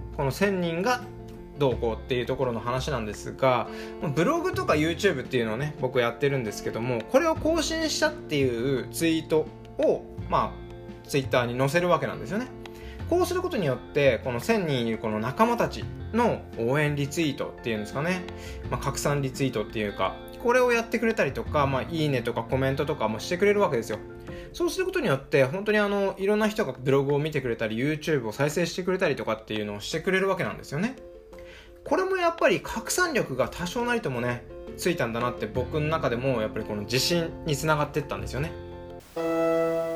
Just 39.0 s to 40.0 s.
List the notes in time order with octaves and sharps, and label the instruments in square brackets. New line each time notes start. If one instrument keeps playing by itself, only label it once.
[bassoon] E3 [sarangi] E5